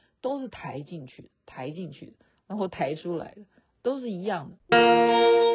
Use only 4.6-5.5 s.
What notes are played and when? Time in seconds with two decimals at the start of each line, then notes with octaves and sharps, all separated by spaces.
4.72 A#3 F4
5.08 A#4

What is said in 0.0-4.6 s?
都是抬进去，抬进去，然后抬出来的，都是一样的。